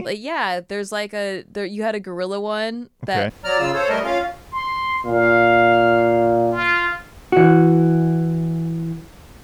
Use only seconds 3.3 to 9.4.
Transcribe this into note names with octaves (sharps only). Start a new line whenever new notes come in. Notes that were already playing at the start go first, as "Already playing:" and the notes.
F#3 D5 A#5 F6
C#3 F4 E6
A4 C5 C#5
G3 A3 A#4 D#5
C#4 F4 F5
C6
A#2 F5
F4
E3 F#4